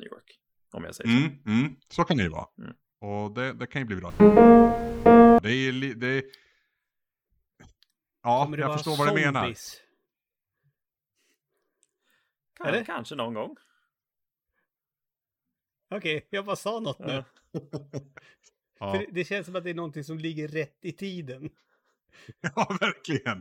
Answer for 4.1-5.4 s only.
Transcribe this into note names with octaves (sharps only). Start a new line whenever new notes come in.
G#3
A#3
A#3